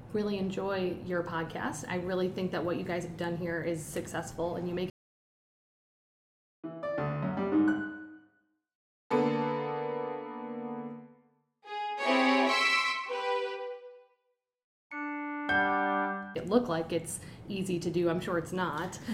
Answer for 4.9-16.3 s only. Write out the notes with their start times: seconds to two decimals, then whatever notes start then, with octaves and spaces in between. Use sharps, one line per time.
6.64 E3
6.83 D5
6.98 D2
7.23 F#2
7.37 G3
7.52 G#2
7.68 F#6
9.10 D3 A#3 B3 A4
11.66 G#4
12.00 C4 E4 G4 G#4 C#5
12.48 C6 C#6 E6 B6 D7
13.08 G4 B4
14.91 D4 C#7
15.49 G3 D5 F#5 G6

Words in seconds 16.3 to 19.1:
it look like it's easy to do. I'm sure it's not.